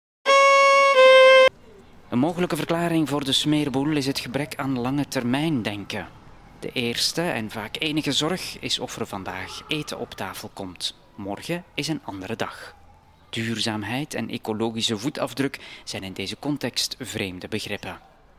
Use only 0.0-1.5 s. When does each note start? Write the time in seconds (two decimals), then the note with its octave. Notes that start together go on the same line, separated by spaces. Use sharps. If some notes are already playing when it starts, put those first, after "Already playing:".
0.27 C#5
0.96 C5